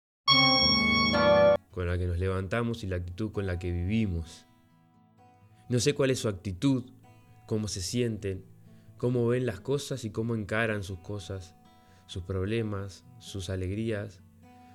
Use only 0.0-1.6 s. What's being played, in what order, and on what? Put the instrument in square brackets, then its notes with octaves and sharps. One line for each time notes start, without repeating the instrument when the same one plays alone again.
[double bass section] C#3 C4 [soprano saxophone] C#6
[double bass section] D#2 G#2
[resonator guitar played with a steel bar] F3 B3 D5